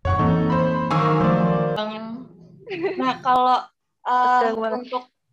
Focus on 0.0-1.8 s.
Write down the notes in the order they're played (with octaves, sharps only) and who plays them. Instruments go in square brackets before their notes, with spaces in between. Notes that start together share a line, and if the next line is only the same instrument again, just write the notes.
[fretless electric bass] F2 G#2 [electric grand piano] C#5 F#5 C#6
[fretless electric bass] E3 A#3 C4 [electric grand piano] D#4 A4
[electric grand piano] C5 B5
[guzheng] D#3 F#3 A#3 [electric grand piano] G#5 C#6 E6
[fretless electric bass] F3 A3 [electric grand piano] C5 D5